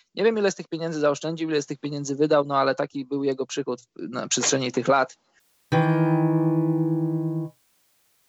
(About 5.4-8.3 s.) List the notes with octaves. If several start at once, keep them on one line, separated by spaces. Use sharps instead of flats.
D#3 E3